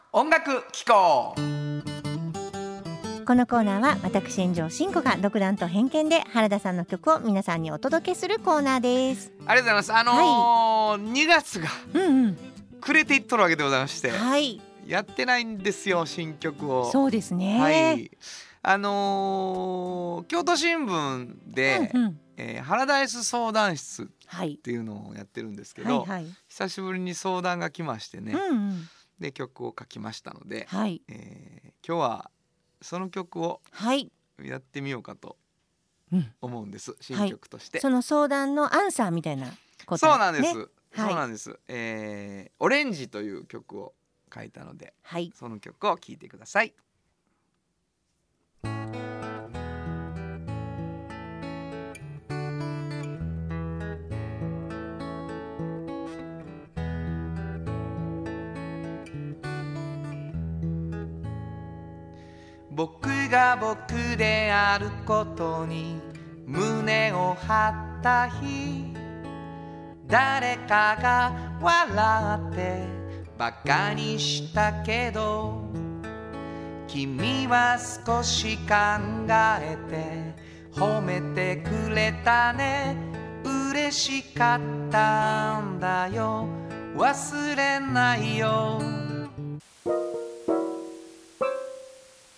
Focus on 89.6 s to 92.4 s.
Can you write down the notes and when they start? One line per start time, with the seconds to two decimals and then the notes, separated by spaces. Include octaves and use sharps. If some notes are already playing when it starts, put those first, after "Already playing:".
89.86 F4 A#4 B4 D#5
90.14 A#4
90.48 E4 F#4 A#4 C#5 D5 E5
91.41 C5 C#5 D6 E6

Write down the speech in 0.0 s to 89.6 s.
音楽機構。このコーナーは私炎上真子が独断と偏見で原田さんの曲を皆さんにお届けするコーナーです。ありがとうございます。あのー2月がうんうん。暮れていっとるわけでございまして。はい。やってないんですよ新曲を。そうですね。はいあのー京都新聞で、うんうん。えーハラダイス相談室っはいていうのをやってるんですけど、はい。はい。久しぶりに相談が来ましてね、うんうん。で曲を書きましたので、はい。えー今日はその曲をはい。やってみようかとうん。思うんです、新曲として。その相談のアンサーみたいなことそうなんです、ねそうなんです、えーオレンジという曲を書いたのではい。その曲を聴いてくださいが僕であることに胸を張った日誰かが笑ってバカにしたけど君は少し考えて褒めてくれたね。嬉しかったんだよ。忘れないよ。